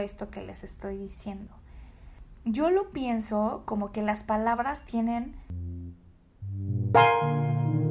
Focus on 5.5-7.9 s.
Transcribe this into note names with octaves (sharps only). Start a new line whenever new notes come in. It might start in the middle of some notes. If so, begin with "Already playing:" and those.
Already playing: F2
G2
G2 A#2
A#2 D3 A#4 F5 G#5 C6
A#2 D3
A#2 D3
D#3
A#2 D3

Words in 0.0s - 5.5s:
esto que les estoy diciendo. Yo lo pienso como que las palabras tienen